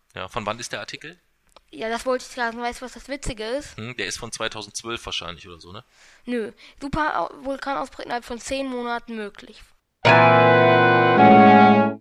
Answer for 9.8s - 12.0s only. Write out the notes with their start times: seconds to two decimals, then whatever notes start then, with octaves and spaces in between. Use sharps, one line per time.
10.05 A#2 E3 C4 B4 E5 F#5 G#5
11.17 A2 G#3 C#4 F#5